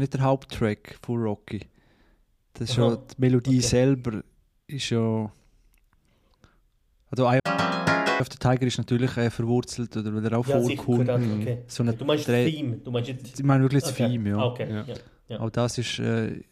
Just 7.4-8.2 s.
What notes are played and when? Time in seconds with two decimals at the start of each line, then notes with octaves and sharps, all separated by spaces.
7.45 F3 G3 C#4
7.58 F3 G3 A#3 C4 E5
7.72 G#5
7.87 G#3 C#4 E4 F4 A#4
8.06 F#4 B4 C5 E5